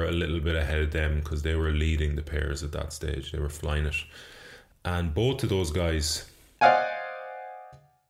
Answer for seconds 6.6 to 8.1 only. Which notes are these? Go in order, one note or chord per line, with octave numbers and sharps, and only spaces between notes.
C5 D5 D#5 F5 F#5 G#5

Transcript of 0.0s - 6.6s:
a little bit ahead of them because they were leading the pairs at that stage. They were flying it. And both of those guys